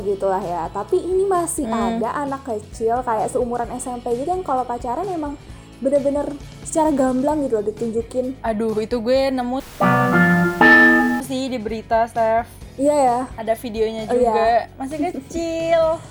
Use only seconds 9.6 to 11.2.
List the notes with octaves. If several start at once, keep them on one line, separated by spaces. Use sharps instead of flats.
C2 F#3 B3 D5
G2 F3 F4
B3 E4 A4 D#5 G#5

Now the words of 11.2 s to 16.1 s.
sih di berita, Steph. Iya ya, Ada videonya Oh, juga. iya. Masih kecil.